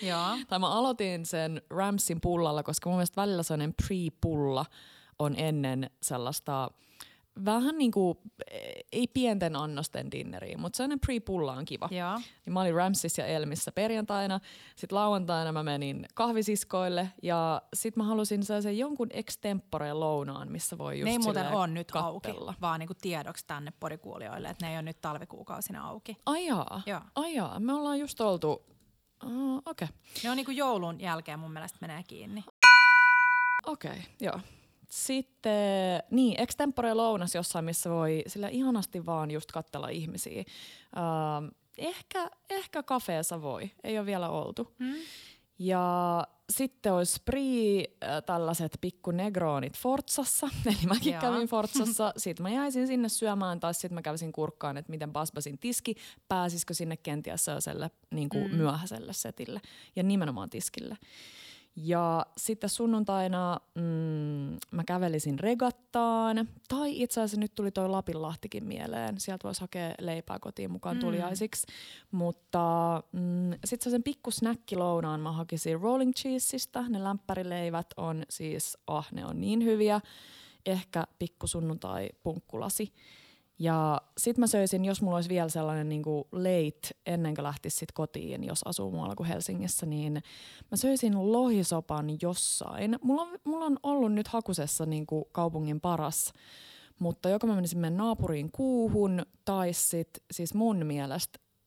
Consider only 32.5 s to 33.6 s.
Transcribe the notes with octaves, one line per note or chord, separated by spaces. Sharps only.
B5 F#6 B6 D7 D#7